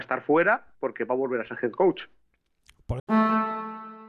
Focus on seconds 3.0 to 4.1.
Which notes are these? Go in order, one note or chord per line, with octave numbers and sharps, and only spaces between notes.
A3